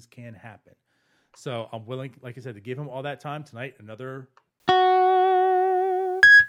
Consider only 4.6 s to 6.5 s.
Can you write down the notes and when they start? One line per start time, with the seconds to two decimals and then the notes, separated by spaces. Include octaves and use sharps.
4.69 F#4
6.23 G#6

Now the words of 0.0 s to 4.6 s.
can happen. So I'm willing, like I said, to give him all that time tonight. Another